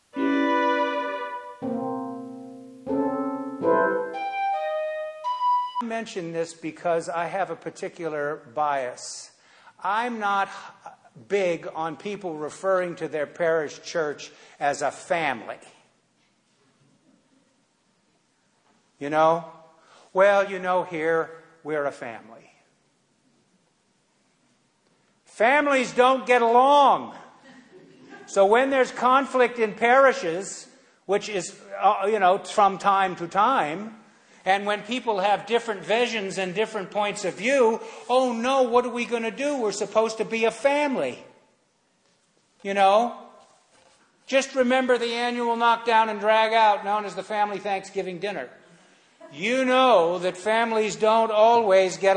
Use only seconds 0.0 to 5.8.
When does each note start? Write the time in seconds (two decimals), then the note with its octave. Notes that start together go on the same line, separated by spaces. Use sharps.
0.16 C#4 E4 G4 B4 D5
1.62 A#3 C4
2.87 C4 C#4 A4
3.61 G3 E4 A4 B4 C5
4.13 G5
4.53 D#5
5.24 B5